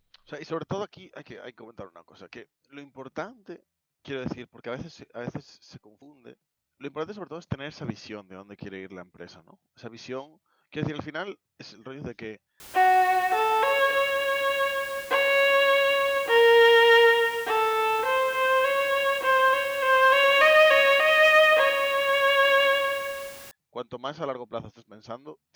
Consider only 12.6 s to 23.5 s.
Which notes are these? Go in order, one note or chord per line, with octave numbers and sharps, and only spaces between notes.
F#4
A4
C#5
C#5
C#5
A#4
A4
C5
C5
C#5
C5
C#5
C5
C#5
D#5
C#5
D#5
C#5